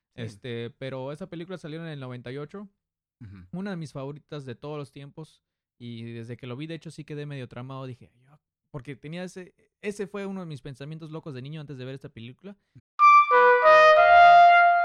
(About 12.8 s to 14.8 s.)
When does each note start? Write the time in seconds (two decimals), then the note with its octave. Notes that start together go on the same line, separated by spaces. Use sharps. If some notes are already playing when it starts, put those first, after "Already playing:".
13.00 D6
13.32 B4
13.64 D#5
13.99 F5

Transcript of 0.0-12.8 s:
Sí. Este, pero esa película salió en el 98 Ujú. una de mis favoritas de todos los tiempos. Y desde que lo vi, de hecho, sí quedé medio tramado. Dije, yo, porque tenía ese. Ese fue uno de mis pensamientos locos de niño antes de ver esta película.